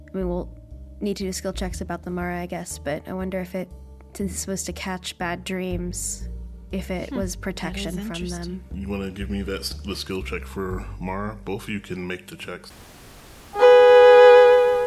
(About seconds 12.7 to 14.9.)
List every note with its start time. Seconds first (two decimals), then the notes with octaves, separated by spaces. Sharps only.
13.56 G#4 B4